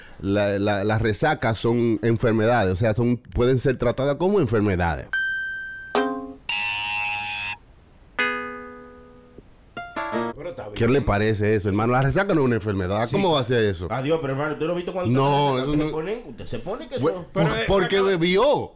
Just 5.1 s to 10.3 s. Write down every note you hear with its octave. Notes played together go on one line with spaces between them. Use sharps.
G6
C#3 C4 C5
G#5 A#5
B3 G#4
F5
D4 E4 C#5 F5
A#2 A#3 D#4 E4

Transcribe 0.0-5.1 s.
la- la- las resacas son enfermedades, o sea, son pueden ser tratadas como enfermedades.